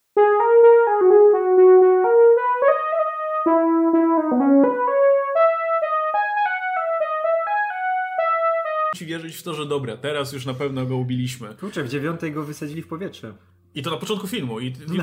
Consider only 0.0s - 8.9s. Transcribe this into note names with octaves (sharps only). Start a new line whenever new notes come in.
G#4
A#4
A#4
G#4
F#4
G#4
F#4
F#4
F#4
A#4
B4
C#5
D#5
E5
D#5
E4
E4
D#4
B3
C#4
B4
C#5
E5
D#5
G#5
G#5
F#5
E5
D#5
E5
G#5
F#5
E5
D#5